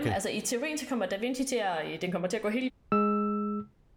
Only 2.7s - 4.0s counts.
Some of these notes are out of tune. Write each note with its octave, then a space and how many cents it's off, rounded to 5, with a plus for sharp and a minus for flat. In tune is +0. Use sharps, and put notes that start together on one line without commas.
G#3 +0 E6 +5